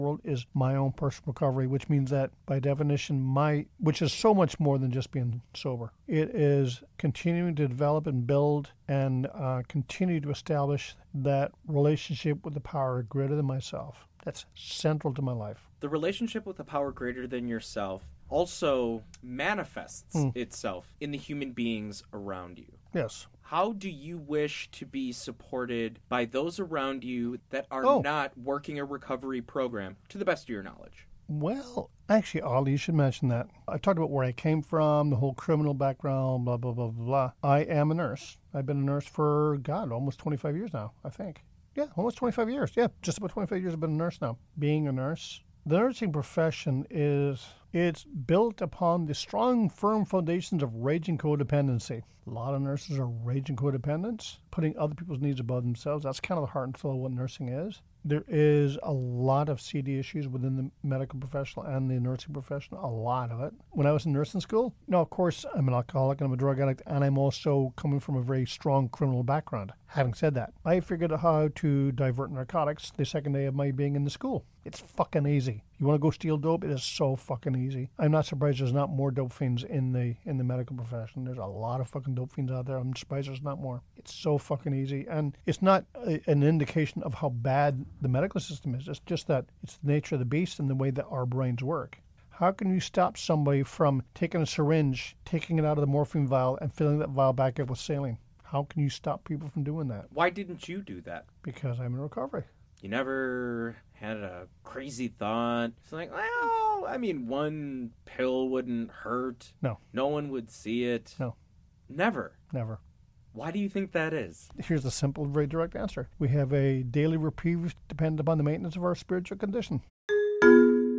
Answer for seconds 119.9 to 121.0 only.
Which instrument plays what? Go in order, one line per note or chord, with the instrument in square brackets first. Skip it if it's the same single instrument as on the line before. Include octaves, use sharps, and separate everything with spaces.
[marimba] G#4
B3 F4 G#4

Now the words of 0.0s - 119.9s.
world is my own personal recovery, which means that by definition, my which is so much more than just being sober. It is continuing to develop and build and uh, continue to establish that relationship with the power greater than myself. That's central to my life. The relationship with a power greater than yourself also manifests Hmm. itself in the human beings around you. Yes. How do you wish to be supported by those around you that are Oh. not working a recovery program to the best of your knowledge? Well, actually, Ollie, you should mention that. I talked about where I came from, the whole criminal background, blah, blah, blah, blah, blah. I am a nurse. I've been a nurse for, God, almost 25 years now, I think. Yeah, almost 25 years. Yeah, just about 25 years I've been a nurse now. Being a nurse, the nursing profession is it's built upon the strong, firm foundations of raging codependency. A lot of nurses are raging codependents, putting other people's needs above themselves. That's kind of the heart and soul of what nursing is. There is a lot of CD issues within the medical professional and the nursing profession, a lot of it. When I was in nursing school, now, of course, I'm an alcoholic and I'm a drug addict, and I'm also coming from a very strong criminal background. Having said that, I figured out how to divert narcotics the second day of my being in the school. It's fucking easy. You want to go steal dope? It is so fucking easy. I'm not surprised there's not more dope fiends in the in the medical profession. There's a lot of fucking dope fiends out there. I'm surprised there's not more. It's so fucking easy, and it's not a, an indication of how bad the medical system is. It's just that it's the nature of the beast and the way that our brains work. How can you stop somebody from taking a syringe, taking it out of the morphine vial, and filling that vial back up with saline? How can you stop people from doing that? Why didn't you do that? Because I'm in recovery. You never had a crazy thought. It's like, well, I mean, one pill wouldn't hurt. No. No one would see it. No. Never. Never. Why do you think that is? Here's a simple, very direct answer. We have a daily reprieve dependent upon the maintenance of our spiritual condition.